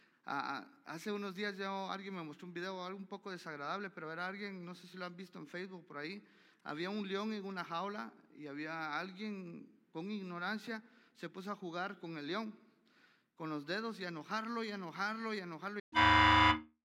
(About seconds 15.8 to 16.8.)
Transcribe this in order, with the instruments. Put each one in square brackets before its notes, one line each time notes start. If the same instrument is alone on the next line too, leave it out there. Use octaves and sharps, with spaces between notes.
[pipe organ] D#2 G#2 D#4 F5 B5 D6